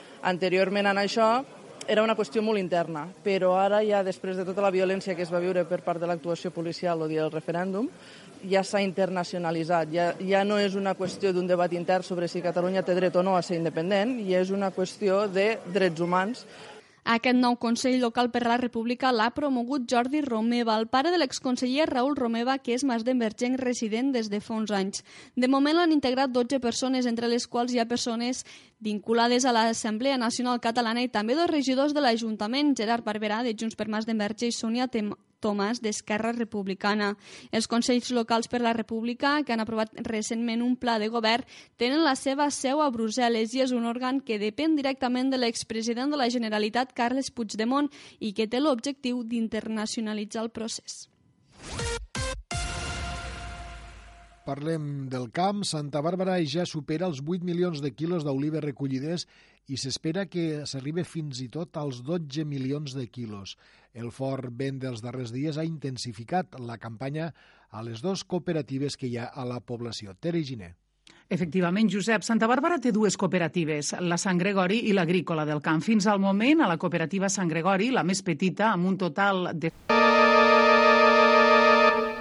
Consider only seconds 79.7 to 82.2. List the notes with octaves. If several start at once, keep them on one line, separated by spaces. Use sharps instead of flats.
A#3 A4 D5 D#5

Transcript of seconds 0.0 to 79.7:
Anteriorment a això, era una qüestió molt interna, però ara ja després de tota la violència que es va viure per part de l'actuació policial el dia del referèndum, ja s'ha internacionalitzat, ja, ja no és una qüestió d'un debat intern sobre si Catalunya té dret o no a ser independent, i és una qüestió de drets humans Aquest nou Consell Local per la República l'ha promogut Jordi Romeva, el pare de l'exconseller Raül Romeva, que és mas d'Envergent resident des de fa uns anys. De moment l'han integrat 12 persones, entre les quals hi ha persones vinculades a l'Assemblea Nacional Catalana i també dos regidors de l'Ajuntament, Gerard Barberà, de Junts per Mas d'Enverge i Sònia Tomàs d'Esquerra Republicana. Els Consells Locals per la República, que han aprovat recentment un pla de govern, tenen la seva seu a Brussel·les i és un òrgan que depèn directament de l'expresident de la Generalitat, Carles Puigdemont, i que té l'objectiu d'internacionalitzar el procés. Parlem del camp. Santa Bàrbara ja supera els 8 milions de quilos d'olives recollides i s'espera que s'arribi fins i tot als 12 milions de quilos. El fort vent dels darrers dies ha intensificat la campanya a les dues cooperatives que hi ha a la població. Tere Giné. Efectivament, Josep, Santa Bàrbara té dues cooperatives, la Sant Gregori i l'Agrícola del Camp. Fins al moment, a la cooperativa Sant Gregori, la més petita, amb un total de